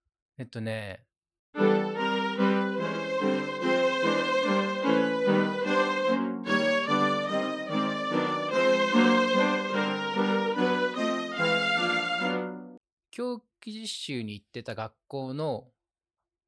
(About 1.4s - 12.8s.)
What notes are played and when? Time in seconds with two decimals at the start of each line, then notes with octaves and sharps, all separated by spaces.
1.56 E3 G3 B3 D4 A4
1.97 G3 C4 A#4
2.38 G3 C4 B4
2.79 E3 G#3 C#4 C5
3.20 D3 G3 C4
3.61 F3 G#3 C4 C5
4.02 E3 G#3 B3 D4
4.43 G3 A#3 D4
4.83 E3 A3 C#4 B4
5.24 D#3 G3 B3
5.65 G3 B3 D4 C5
6.06 F#3 A#3 C#4
6.47 D#3 G3 A#3 C#5
6.88 D3 G3 B3 D4 D5
7.28 D#3 G3 C4 D#5
7.69 D#3 G#3 C4 D5
8.10 D#3 F#3 B3 D4
8.51 F3 G#3 C4 C5
8.92 F#3 A#3 D4
9.33 G3 B3 D4
9.74 D3 G3 C4 A#4
10.15 G3 B3 D4
10.55 F#3 B3 D4 B4
10.96 F3 A3 C4 D#5
11.37 E3 G#3 C4 F5
11.77 F3 A#3 D4
12.19 F#3 B3 D4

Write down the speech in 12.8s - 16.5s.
教期実習に行ってた学校の、